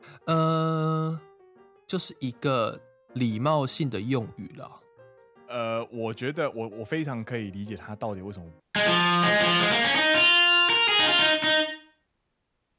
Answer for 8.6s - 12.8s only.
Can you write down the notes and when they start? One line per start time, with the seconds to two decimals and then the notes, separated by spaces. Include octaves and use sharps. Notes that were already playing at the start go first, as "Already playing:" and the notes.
8.76 G#3
8.87 F3
9.23 G#3
9.41 F3
9.60 G#3
9.72 A#3
9.84 C#4
9.96 D#4
10.14 F4
10.70 A#4
10.89 G#4
11.00 D#4
11.07 F4
11.19 D#4
11.44 D#4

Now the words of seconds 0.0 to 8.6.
呃，就是一个。礼貌性的用语了，呃，我觉得我我非常可以理解他到底为什么